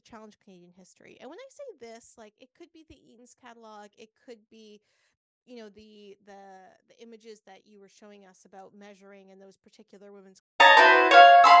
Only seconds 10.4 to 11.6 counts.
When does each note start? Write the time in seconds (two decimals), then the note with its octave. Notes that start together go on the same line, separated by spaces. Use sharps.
10.60 C#5 D#5 A5 A#5
10.77 E4 F#4 B4 C5
11.11 C#5 F5
11.44 F5 B5 C6 E6